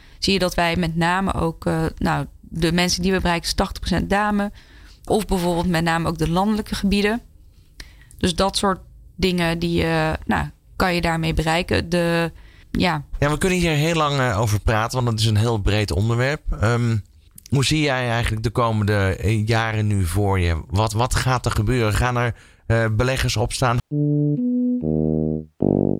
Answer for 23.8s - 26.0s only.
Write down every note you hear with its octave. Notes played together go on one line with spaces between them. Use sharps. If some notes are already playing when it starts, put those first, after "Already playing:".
D3
B3
D#2
G1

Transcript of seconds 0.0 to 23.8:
Zie je dat wij met name ook, uh, nou, de mensen die we bereiken, is 80% dame. Of bijvoorbeeld met name ook de landelijke gebieden. Dus dat soort dingen die, uh, nou, kan je daarmee bereiken. De, ja. ja, we kunnen hier heel lang uh, over praten, want het is een heel breed onderwerp. Um, hoe zie jij eigenlijk de komende jaren nu voor je? Wat, wat gaat er gebeuren? Gaan er uh, beleggers opstaan?